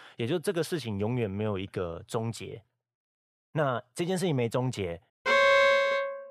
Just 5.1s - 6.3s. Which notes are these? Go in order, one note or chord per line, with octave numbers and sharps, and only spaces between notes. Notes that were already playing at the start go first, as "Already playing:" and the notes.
C5 C#5